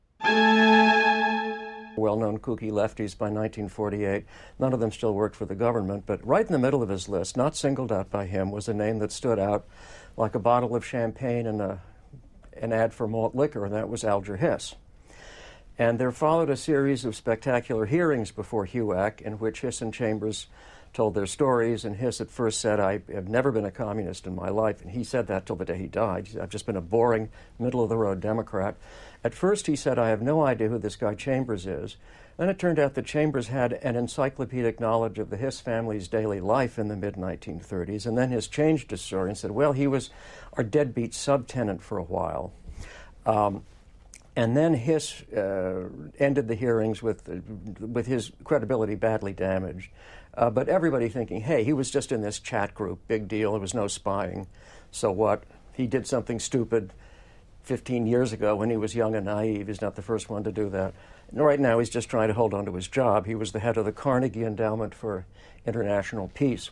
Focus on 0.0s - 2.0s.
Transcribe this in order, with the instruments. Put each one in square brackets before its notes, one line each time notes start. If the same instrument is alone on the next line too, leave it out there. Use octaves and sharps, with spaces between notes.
[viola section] A3 G#5 A5